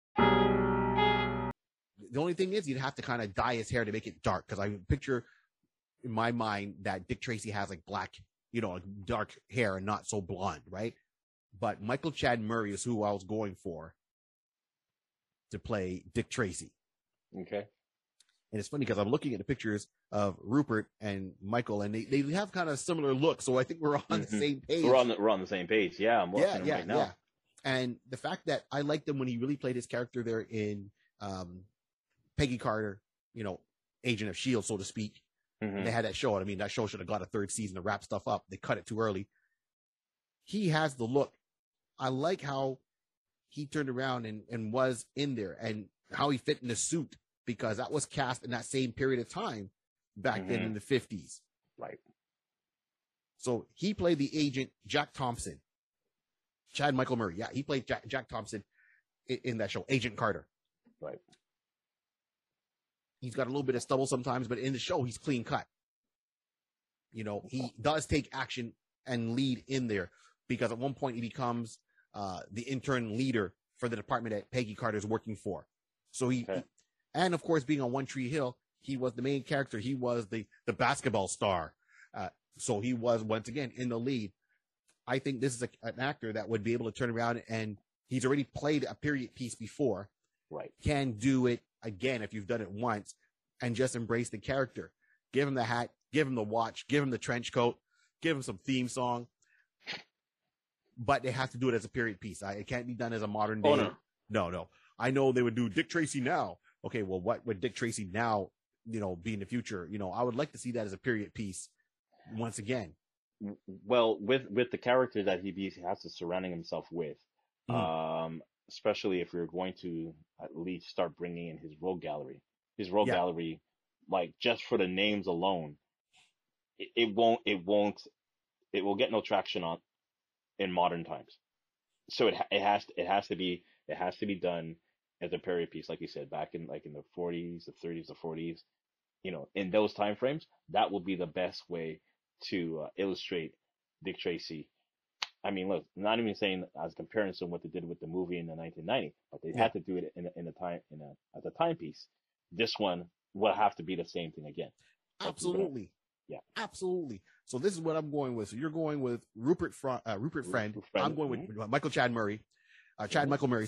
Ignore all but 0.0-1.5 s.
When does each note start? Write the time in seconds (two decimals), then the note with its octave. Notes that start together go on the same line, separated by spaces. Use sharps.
0.17 B1 B2 G3 G#4
0.97 G#4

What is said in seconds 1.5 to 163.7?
The only thing is you'd have to kind of dye his hair to make it dark because I picture in my mind that Dick Tracy has like black, you know, like dark hair and not so blonde, right? But Michael Chad Murray is who I was going for to play Dick Tracy. okay. And it's funny because I'm looking at the pictures of Rupert and Michael, and they, they have kind of similar looks. So I think we're on the Mhm. same page. We're on the, we're on the same page. Yeah, I'm yeah, yeah, right now. yeah. And the fact that I liked him when he really played his character there in um, Peggy Carter, you know, Agent of Shield, so to speak. Mhm. They had that show. and I mean, that show should have got a third season to wrap stuff up. They cut it too early. He has the look. I like how he turned around and, and was in there and how he fit in the suit because that was cast in that same period of time back then Mhm. in the 50s. Right. So he played the agent Jack Thompson. Chad Michael Murray. Yeah, he played Jack, Jack Thompson in, in that show, Agent Carter. Right. He's got a little bit of stubble sometimes, but in the show, he's clean cut. You know, he does take action and lead in there because at one point he becomes uh, the intern leader for the department that Peggy Carter is working for. So he, Okay. And of course, being on One Tree Hill, he was the main character. He was the the basketball star. Uh, so he was once again in the lead. I think this is a, an actor that would be able to turn around and he's already played a period piece before Right. can do it again if you've done it once and just embrace the character. Give him the hat, give him the watch, give him the trench coat, give him some theme song. But they have to do it as a period piece. I, it can't be done as a modern day. Oh no. no, no. I know they would do Dick Tracy now. Okay, well, what would Dick Tracy now, you know, be in the future? You know, I would like to see that as a period piece once again. Well, with with the character that he be, has to surrounding himself with, Mm. um, especially if you're going to at least start bringing in his rogue gallery, his rogue Yeah. gallery, like just for the names alone, it, it won't it won't it will get no traction on in modern times. So it it has it has to be it has to be done as a period piece, like you said, back in like in the 40s, the 30s, the 40s, you know, in those time frames, that will be the best way to uh, illustrate Dick Tracy. I mean, look, not even saying as a comparison what they did with the movie in the 1990, but they Yeah. had to do it in a, in a time in a as a timepiece. This one will have to be the same thing again. Absolutely. Yeah. Absolutely. So this is what I'm going with. So you're going with Rupert, Fr- uh, Rupert Friend. Rupert Friend, I'm going with Michael Chad Murray, uh, Chad Mhm. Michael Murray,